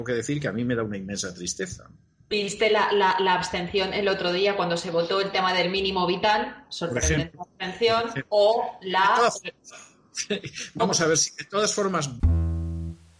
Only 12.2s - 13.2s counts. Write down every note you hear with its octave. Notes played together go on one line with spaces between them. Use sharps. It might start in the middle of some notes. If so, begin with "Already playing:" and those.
E2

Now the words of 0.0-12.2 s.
que decir que a mí me da una inmensa tristeza. ¿Viste la, la, abstención el otro día cuando se votó el tema del mínimo vital? Sorprendente abstención. O la. Vamos a ver si de todas formas